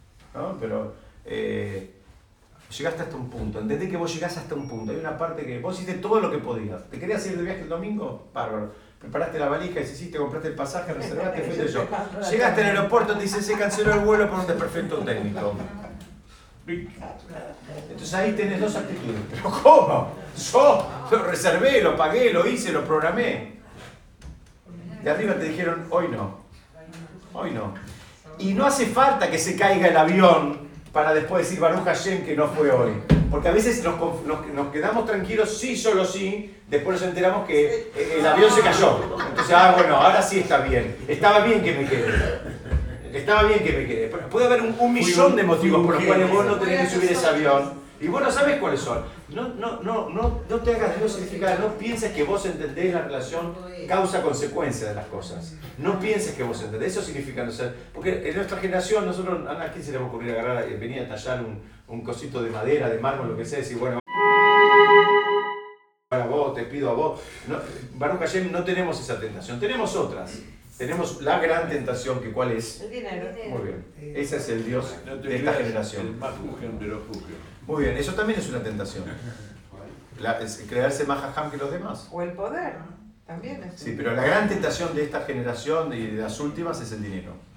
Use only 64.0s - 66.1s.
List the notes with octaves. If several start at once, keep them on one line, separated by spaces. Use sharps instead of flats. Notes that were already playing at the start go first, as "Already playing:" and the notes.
G#4 B5